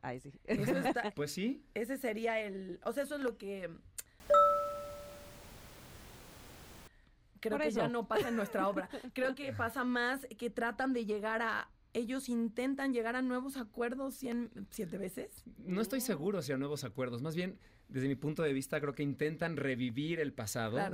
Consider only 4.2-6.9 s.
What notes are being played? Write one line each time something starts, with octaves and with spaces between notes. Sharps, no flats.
D5 E6